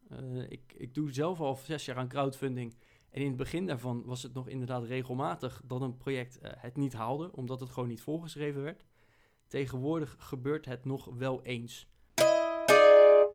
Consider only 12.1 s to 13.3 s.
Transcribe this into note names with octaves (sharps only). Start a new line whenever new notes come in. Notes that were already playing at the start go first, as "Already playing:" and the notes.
E4 D#5
D#4 F4 G#4 D5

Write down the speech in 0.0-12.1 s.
Uh, ik, ik doe zelf al zes jaar aan crowdfunding. En in het begin daarvan was het nog inderdaad regelmatig dat een project eh, het niet haalde, omdat het gewoon niet volgeschreven werd. Tegenwoordig gebeurt het nog wel eens.